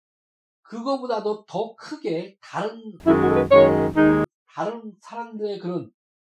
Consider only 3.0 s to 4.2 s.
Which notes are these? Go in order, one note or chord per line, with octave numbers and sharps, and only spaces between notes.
F#2 D#3 G#3 E4
F#4
A4
B4
F#2 D#3 G#3 C#5
D#2 D#3 G#3 D#4